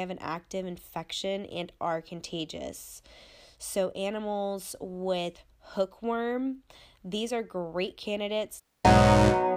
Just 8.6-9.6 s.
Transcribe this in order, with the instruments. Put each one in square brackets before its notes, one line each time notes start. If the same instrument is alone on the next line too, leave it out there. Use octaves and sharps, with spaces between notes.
[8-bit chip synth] B1 G#2 [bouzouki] F#3 B3 D#4